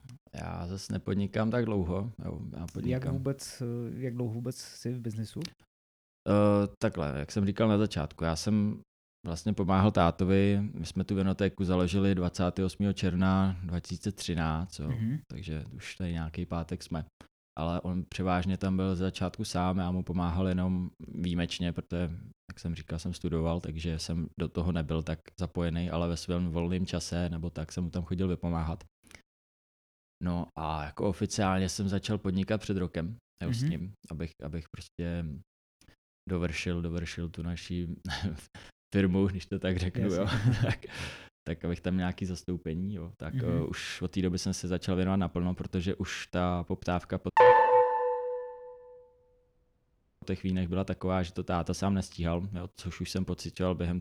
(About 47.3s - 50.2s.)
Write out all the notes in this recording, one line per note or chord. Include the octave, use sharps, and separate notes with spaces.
B4 A5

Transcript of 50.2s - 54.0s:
těch vínech byla taková, že to táta sám nestíhal, jo, což už jsem pocitoval během